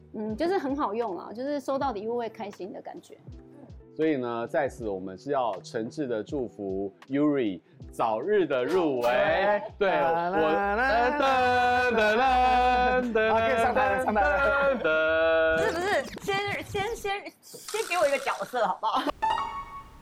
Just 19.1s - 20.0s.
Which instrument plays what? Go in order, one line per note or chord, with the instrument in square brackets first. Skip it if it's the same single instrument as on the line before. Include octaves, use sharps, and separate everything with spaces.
[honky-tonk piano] A5
A#5
C#6